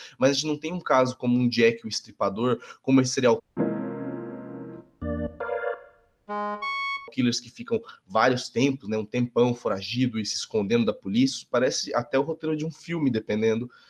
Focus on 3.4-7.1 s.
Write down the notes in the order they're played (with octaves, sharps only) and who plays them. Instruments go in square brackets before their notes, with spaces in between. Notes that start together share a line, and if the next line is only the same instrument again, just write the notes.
[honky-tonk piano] C3 E3 F3 G#3 A#3 C#4
[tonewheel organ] E2 A#3 D4 D5
A#4 B4 C#5 D5 F5
[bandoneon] G#3
C#6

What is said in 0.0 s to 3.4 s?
Mas a gente não tem um caso como um Jack, o estripador, como esses serial